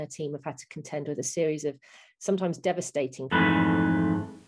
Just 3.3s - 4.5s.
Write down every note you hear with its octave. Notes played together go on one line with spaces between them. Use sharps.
F2 G#2 E3 A3 B4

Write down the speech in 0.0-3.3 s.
her team have had to contend with a series of sometimes devastating